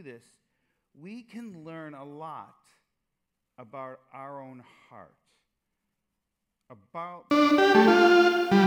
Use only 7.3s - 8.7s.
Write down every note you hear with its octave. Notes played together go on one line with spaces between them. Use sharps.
D4
G4
A3
F4
G3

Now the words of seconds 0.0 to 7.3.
this, we can learn a lot about our own heart, about